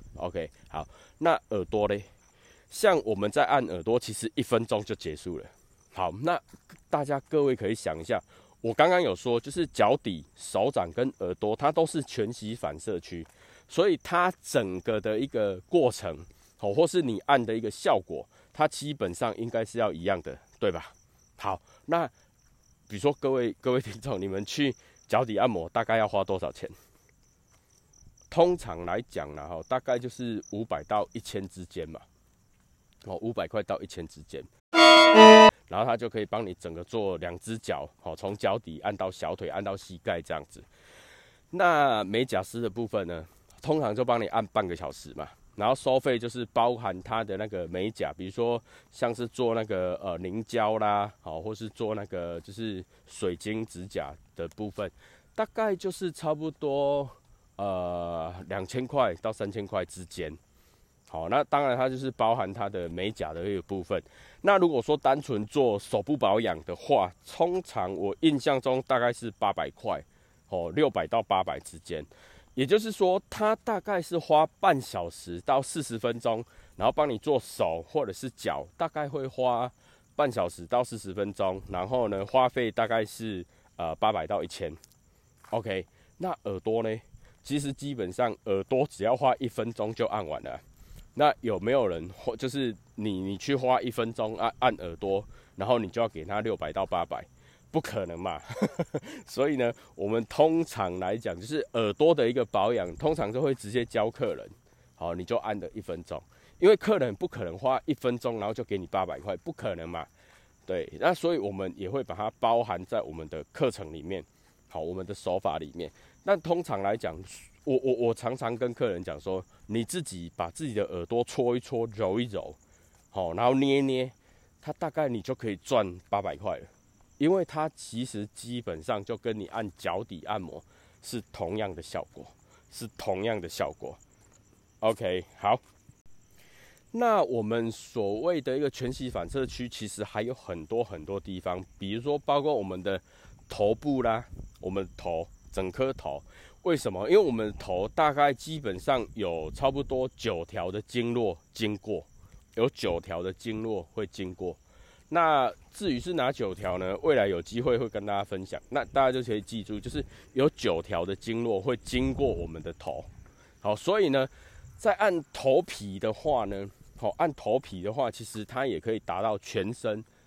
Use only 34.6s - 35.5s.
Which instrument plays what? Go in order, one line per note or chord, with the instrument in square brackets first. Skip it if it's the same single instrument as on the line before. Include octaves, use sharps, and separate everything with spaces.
[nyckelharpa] E4 D#5 [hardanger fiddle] F5 C#6
[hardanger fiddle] A3 B5 [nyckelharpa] D#5 A5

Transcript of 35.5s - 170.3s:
然后它就可以帮你整个做两只脚，哦，从脚底按到小腿，按到膝盖这样子。那美甲师的部分呢，通常就帮你按半个小时嘛。然后收费就是包含它的那个美甲，比如说像是做那个呃凝胶啦，好，或是做那个就是水晶指甲的部分，大概就是差不多呃两千块到三千块之间。好，那当然它就是包含它的美甲的一个部分。那如果说单纯做手部保养的话，通常我印象中大概是八百块，哦，六百到八百之间。也就是说，他大概是花半小时到四十分钟，然后帮你做手或者是脚，大概会花半小时到四十分钟，然后呢，花费大概是呃八百到一千。OK，那耳朵呢？其实基本上耳朵只要花一分钟就按完了。那有没有人或就是你你去花一分钟按按耳朵，然后你就要给他六百到八百？不可能嘛，所以呢，我们通常来讲，就是耳朵的一个保养，通常就会直接教客人，好，你就按的一分钟，因为客人不可能花一分钟，然后就给你八百块，不可能嘛，对，那所以我们也会把它包含在我们的课程里面，好，我们的手法里面。那通常来讲，我我我常常跟客人讲说，你自己把自己的耳朵搓一搓，揉一揉，好，然后捏一捏，它大概你就可以赚八百块了。因为它其实基本上就跟你按脚底按摩是同样的效果，是同样的效果。OK，好。那我们所谓的一个全息反射区，其实还有很多很多地方，比如说包括我们的头部啦，我们头整颗头。为什么？因为我们头大概基本上有差不多九条的经络经过，有九条的经络会经过。那至于是哪九条呢？未来有机会会跟大家分享。那大家就可以记住，就是有九条的经络会经过我们的头。好，所以呢，在按头皮的话呢，好按头皮的话，其实它也可以达到全身